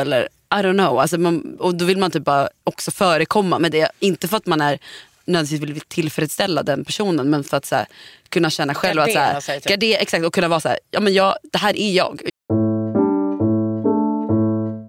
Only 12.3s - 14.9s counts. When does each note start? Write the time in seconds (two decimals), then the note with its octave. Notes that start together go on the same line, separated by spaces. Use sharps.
12.50 A2
12.95 G3 D4
13.40 A2
13.84 A3 D4
14.29 A2